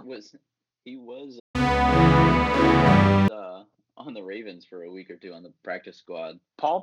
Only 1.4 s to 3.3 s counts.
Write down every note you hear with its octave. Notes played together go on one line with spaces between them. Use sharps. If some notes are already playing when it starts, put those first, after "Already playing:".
C#2 B3
C#3 E3
D2
C#3 E3
G2 G3